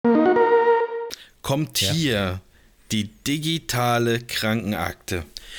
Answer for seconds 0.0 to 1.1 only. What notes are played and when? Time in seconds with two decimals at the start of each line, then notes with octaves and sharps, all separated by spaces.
0.05 A#3
0.15 D#4
0.26 F#4
0.36 A#4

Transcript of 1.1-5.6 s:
Kommt hier die digitale Krankenakte.